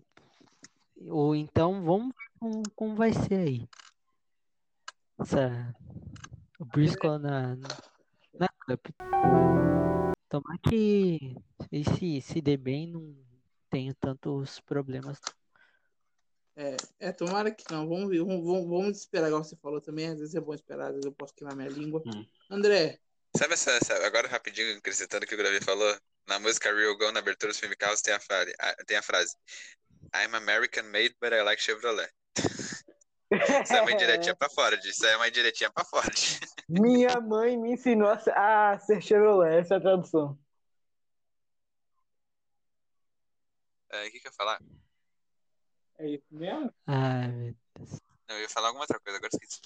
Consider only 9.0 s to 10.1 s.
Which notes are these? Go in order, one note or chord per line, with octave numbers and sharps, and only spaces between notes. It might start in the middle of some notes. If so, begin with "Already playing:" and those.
Already playing: F#4
G5
F2 C3 E3 F#4 F#5
E4 E5
D4 D5